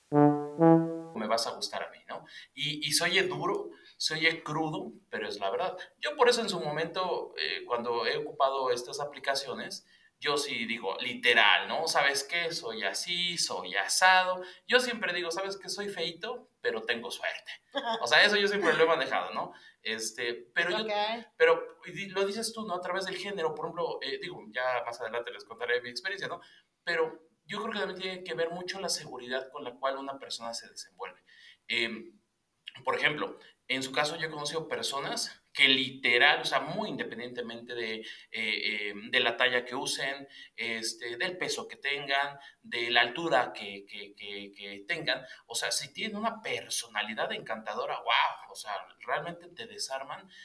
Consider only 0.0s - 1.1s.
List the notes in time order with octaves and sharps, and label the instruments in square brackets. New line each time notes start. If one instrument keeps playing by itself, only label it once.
[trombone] D3
E3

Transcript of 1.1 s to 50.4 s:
me vas a gustar a mí, ¿no? Y, y soy duro, soy crudo, pero es la verdad. Yo por eso en su momento, eh, cuando he ocupado estas aplicaciones, yo sí digo literal, ¿no? ¿Sabes qué? Soy así, soy asado. Yo siempre digo, ¿sabes qué? Soy feito, pero tengo suerte. O sea, eso yo siempre lo he manejado, ¿no? Este, pero Okay. yo, pero lo dices tú, ¿no? A través del género, por ejemplo, eh, digo, ya más adelante les contaré mi experiencia, ¿no? Pero yo creo que también tiene que ver mucho la seguridad con la cual una persona se desenvuelve. Eh, por ejemplo, En su caso, yo he conocido personas que literal, o sea, muy independientemente de, eh, eh, de la talla que usen, este, del peso que tengan, de la altura que, que, que, tengan, o sea, si tienen una personalidad encantadora, wow, o sea, realmente te desarman